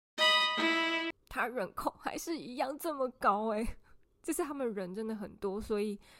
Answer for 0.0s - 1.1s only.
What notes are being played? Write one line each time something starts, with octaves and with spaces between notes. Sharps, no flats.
D#5 B5
E4